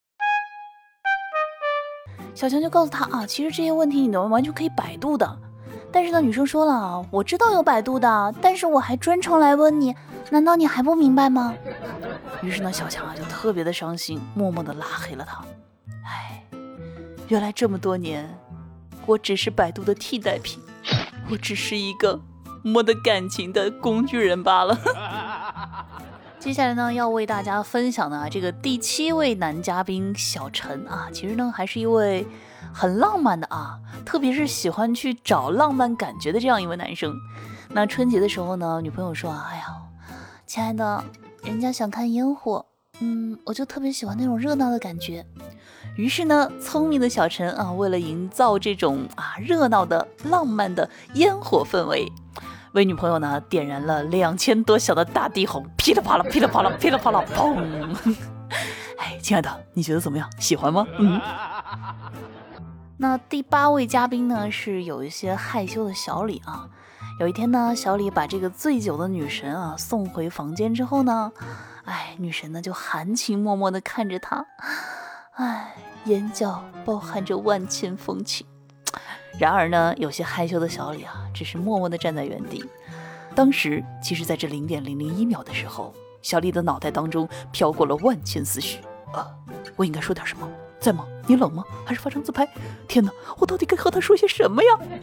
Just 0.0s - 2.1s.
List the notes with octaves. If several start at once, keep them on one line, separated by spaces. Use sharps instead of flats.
G#5
G5
D#5
D5